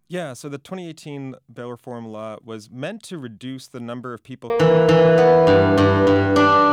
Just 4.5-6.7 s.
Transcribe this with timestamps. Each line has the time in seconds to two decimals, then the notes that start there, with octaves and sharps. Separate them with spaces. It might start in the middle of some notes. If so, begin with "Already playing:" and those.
Already playing: A#3
4.59 E3
4.89 E3
5.18 B3
5.47 G2
5.78 G2
6.07 G2
6.36 D4